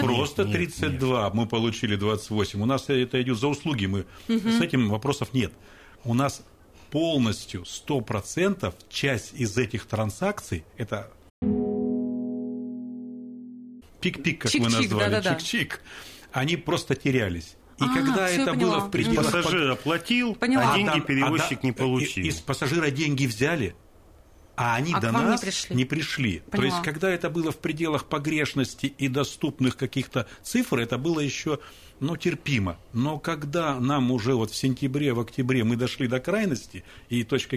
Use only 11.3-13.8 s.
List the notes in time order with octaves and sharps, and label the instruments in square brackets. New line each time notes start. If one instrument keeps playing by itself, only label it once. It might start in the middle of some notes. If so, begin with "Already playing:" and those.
[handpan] G#3 B3